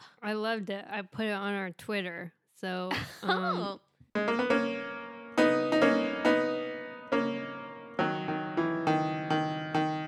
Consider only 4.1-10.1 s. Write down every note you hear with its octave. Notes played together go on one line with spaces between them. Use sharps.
G#3
A#3
B3
A#3 C#4
B3 D#4
D#4
A#3 C#4
B3 D#4
A#3 C#4
D#3 F#3
D#3
E3
D#3
D#3
D#3